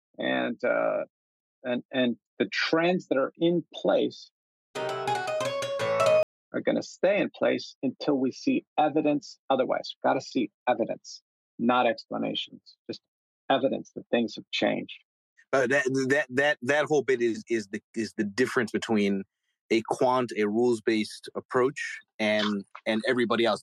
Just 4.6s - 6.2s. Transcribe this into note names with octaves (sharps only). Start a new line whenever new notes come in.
C3 D#3 F#3 A3 D#4
E4
G#4
F#4
D#5
C5
C#5
C#5
A2 E3 A3 C#5
E5
D#5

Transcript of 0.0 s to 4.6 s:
And uh, and and the trends that are in place